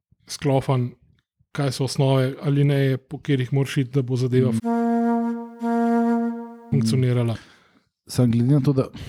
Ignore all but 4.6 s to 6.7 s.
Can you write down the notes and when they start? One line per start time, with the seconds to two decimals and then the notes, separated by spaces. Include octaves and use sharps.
4.63 A#3
5.60 A#3